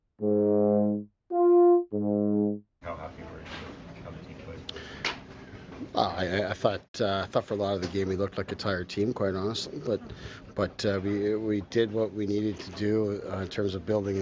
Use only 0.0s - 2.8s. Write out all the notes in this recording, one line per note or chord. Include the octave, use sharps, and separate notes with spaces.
G#2
F4
G#2